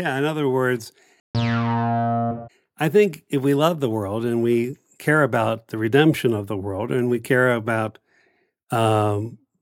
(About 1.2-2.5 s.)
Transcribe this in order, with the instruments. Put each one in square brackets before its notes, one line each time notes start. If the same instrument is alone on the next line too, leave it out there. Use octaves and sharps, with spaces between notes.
[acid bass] A#2